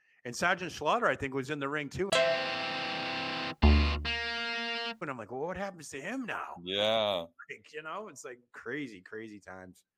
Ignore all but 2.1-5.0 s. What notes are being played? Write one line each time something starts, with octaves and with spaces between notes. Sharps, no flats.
E3 C4 C5 E5
D2 B2 F4
A#3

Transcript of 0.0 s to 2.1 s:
and Sergeant Slaughter, I think, was in the ring too.